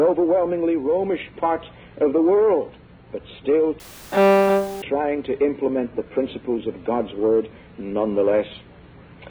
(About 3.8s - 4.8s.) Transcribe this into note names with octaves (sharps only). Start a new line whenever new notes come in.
G3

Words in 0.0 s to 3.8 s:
overwhelmingly Romish part of the world, but still